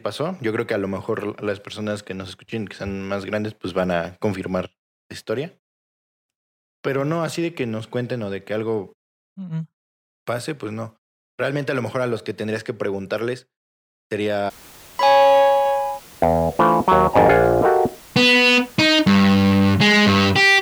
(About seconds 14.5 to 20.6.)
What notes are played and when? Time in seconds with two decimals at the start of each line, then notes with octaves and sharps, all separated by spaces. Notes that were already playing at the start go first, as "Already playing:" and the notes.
14.99 C#5 G#5 B5
16.22 E2
16.59 E3 A3 D4 F4 C5
16.88 D#2 F#3
17.13 G#1 F2 G#2 D5 G#5 A#5
17.29 A#1 D4 F4 F#5 G#5
17.62 F#4 G4 A4 A#4 D#5 F5
18.16 B3
18.79 D#4
19.07 G2
19.81 G#3
20.06 G2
20.36 G4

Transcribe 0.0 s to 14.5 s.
pasó. Yo creo que a lo mejor las personas que nos escuchen, que sean más grandes, pues van a confirmar la historia. Pero no así de que nos cuenten o de que algo pase, pues no. Realmente a lo mejor a los que tendrías que preguntarles sería